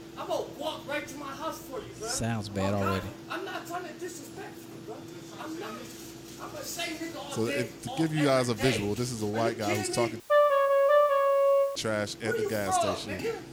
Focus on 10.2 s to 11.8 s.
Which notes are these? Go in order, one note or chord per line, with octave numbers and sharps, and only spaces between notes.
D5
C#5
C#5
D5
C#5